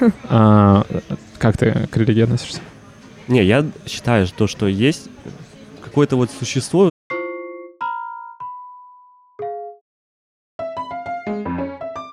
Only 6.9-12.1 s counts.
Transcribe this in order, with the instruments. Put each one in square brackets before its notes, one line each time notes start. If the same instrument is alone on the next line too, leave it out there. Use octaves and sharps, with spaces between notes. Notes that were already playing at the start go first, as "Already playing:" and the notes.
[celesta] E4 F4 C5 C#6 C7
A#5 B5 F6
B5
G#4 F5
[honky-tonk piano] E5
B5
F5
F5
G#3
F2
C#4
E5
D6